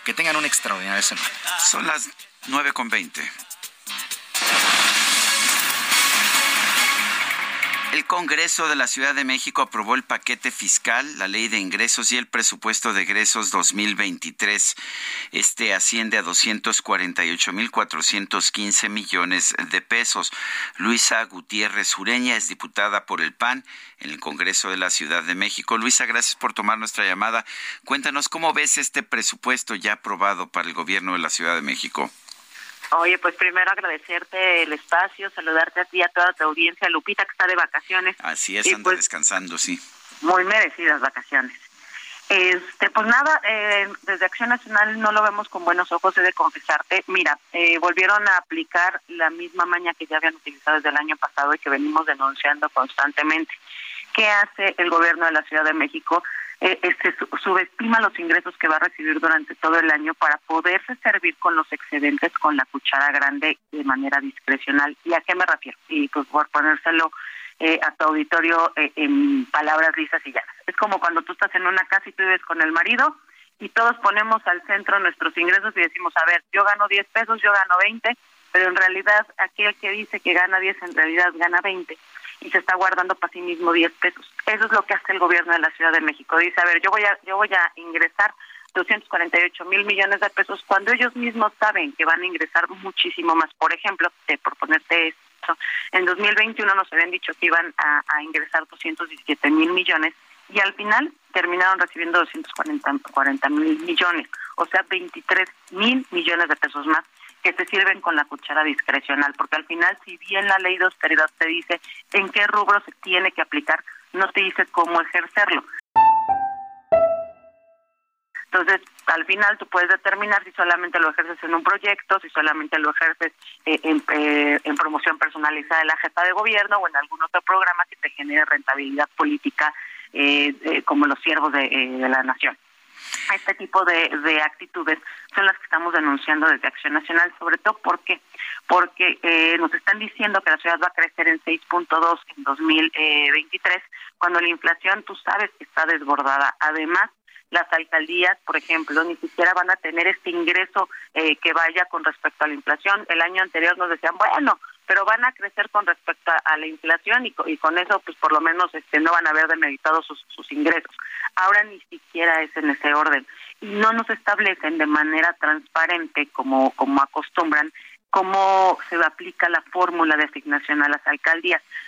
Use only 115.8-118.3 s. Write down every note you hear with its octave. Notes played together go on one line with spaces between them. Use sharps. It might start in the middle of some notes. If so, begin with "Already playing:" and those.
A5
G5
E5